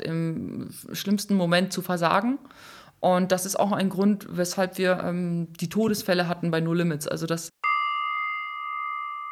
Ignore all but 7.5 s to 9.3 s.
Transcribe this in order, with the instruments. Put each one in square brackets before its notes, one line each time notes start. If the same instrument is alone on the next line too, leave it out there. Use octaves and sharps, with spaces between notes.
[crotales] D6 D#6 C7